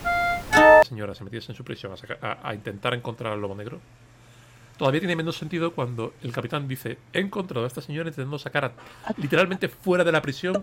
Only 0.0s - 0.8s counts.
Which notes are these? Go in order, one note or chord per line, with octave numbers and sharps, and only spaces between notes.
F5
D#4 A4 F#5 A5